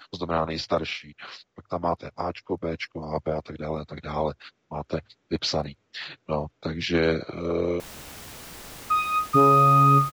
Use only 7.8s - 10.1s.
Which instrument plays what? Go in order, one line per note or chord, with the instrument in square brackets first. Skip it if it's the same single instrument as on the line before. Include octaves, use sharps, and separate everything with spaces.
[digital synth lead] D#6
[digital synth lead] C#3 [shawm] D#6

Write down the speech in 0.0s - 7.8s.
to znamená nejstarší. Pak tam máte Ačko, Bčko, AB a tak dále, a tak dále. Máte vypsaný. No, takže